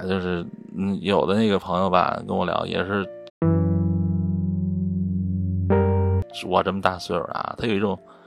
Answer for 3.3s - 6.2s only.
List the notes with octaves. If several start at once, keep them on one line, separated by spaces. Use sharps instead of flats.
F#2 E3
G3 A#4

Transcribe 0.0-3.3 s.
就是嗯，有的那个朋友吧，跟我聊也是